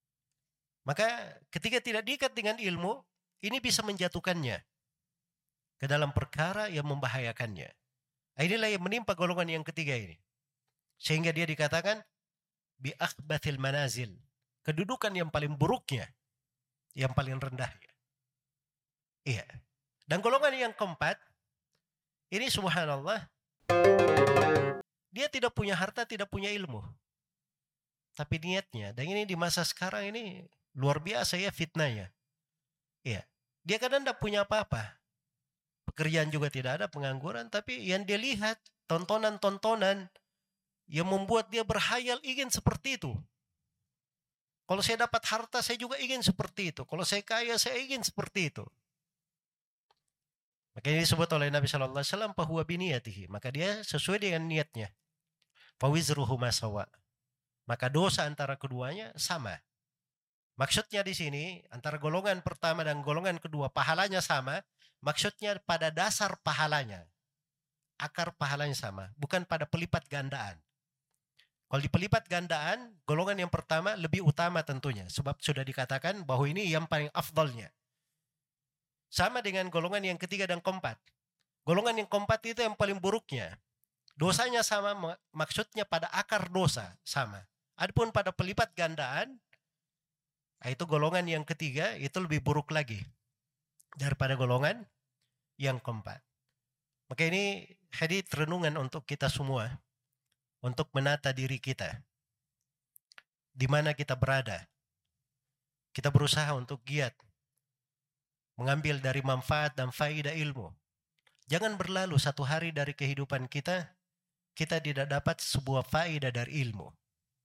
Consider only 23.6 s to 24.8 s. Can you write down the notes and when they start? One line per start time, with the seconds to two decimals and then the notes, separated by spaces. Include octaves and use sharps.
23.70 F3
23.84 G3
23.99 F3
24.08 D#3
24.17 C#3
24.27 C#3
24.36 F3
24.41 D#3
24.55 C#3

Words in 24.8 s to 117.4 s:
dia tidak punya harta, tidak punya ilmu. Tapi niatnya, dan ini di masa sekarang ini luar biasa ya fitnahnya. Iya. Dia kadang tidak punya apa-apa. Pekerjaan juga tidak ada, pengangguran. Tapi yang dia lihat, tontonan-tontonan yang membuat dia berhayal ingin seperti itu. Kalau saya dapat harta, saya juga ingin seperti itu. Kalau saya kaya, saya ingin seperti itu. Maka ini disebut oleh Nabi Shallallahu Alaihi Wasallam bahwa biniyatihi. Maka dia sesuai dengan niatnya. Fawizruhu masawa. Maka dosa antara keduanya sama. Maksudnya di sini antara golongan pertama dan golongan kedua pahalanya sama. Maksudnya pada dasar pahalanya. Akar pahalanya sama. Bukan pada pelipat gandaan. Kalau di pelipat gandaan, golongan yang pertama lebih utama tentunya. Sebab sudah dikatakan bahwa ini yang paling afdolnya. Sama dengan golongan yang ketiga dan keempat. Golongan yang keempat itu yang paling buruknya. Dosanya sama, maksudnya pada akar dosa sama. Adapun pada pelipat gandaan, ah, itu golongan yang ketiga itu lebih buruk lagi daripada golongan yang keempat. Maka ini hadith renungan untuk kita semua untuk menata diri kita. Di mana kita berada. Kita berusaha untuk giat mengambil dari manfaat dan faidah ilmu. Jangan berlalu satu hari dari kehidupan kita, kita tidak dapat sebuah faidah dari ilmu.